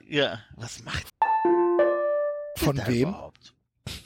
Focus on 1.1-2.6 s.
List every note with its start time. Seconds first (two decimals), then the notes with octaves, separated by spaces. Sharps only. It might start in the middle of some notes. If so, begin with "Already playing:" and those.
1.22 A5
1.45 F4
1.79 D5